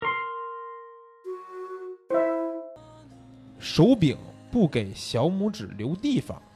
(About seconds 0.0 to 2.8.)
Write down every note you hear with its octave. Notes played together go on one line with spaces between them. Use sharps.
A#4 C6
F#4
E4 C5 E5